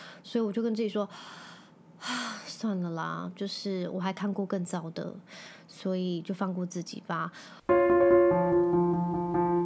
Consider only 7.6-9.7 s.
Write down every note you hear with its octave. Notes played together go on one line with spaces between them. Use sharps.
F4 C#5
F4
C#5
F4
F3
F3
F3
F3
F3
F3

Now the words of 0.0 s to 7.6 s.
所以我就跟自己说，算了啦，就是我还看过更糟的，所以就放过自己吧。